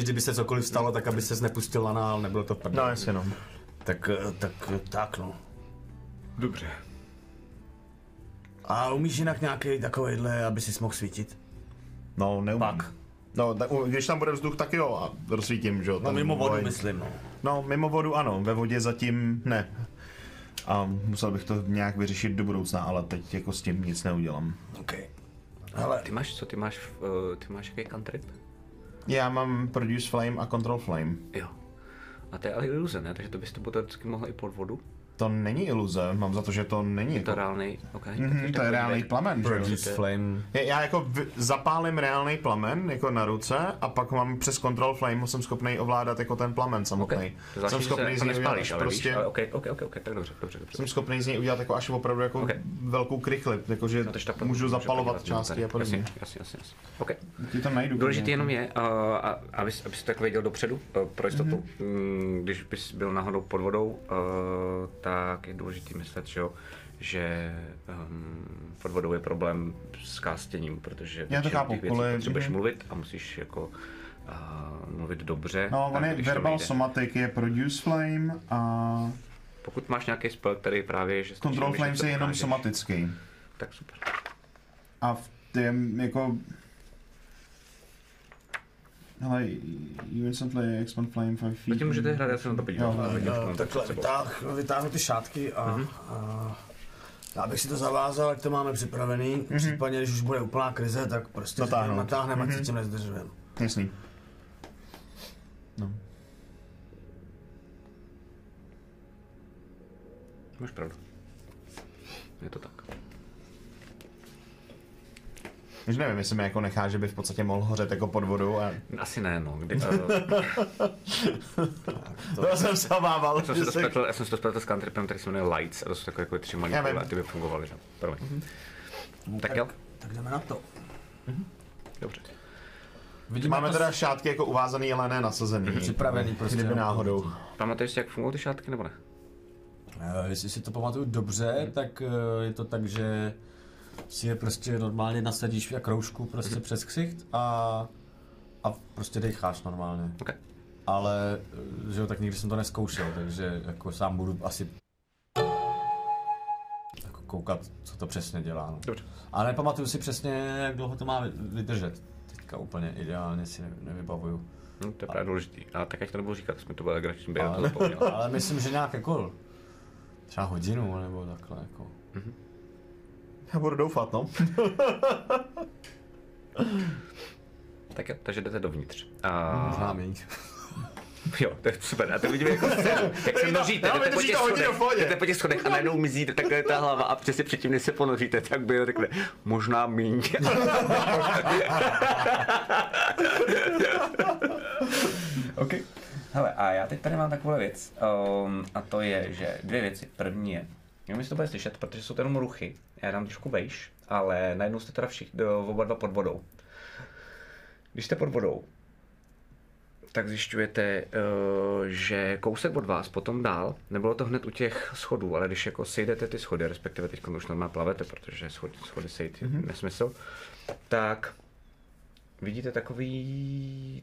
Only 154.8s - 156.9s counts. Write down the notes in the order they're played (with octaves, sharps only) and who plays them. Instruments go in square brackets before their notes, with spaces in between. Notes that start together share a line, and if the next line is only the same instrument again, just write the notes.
[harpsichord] F#4 A4 D5 [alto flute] G#5